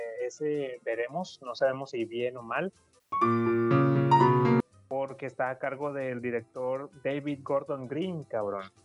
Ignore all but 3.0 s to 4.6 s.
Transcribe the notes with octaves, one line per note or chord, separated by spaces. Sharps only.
C#6
A#2 D6
A#2
C#3
C#3
A#5
B2 B5
A#3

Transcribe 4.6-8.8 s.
porque está a cargo del director David Gordon Green, cabrón.